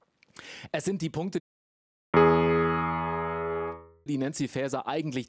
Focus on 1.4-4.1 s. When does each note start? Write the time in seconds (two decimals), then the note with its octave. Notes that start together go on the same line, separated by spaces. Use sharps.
2.14 E2 G#4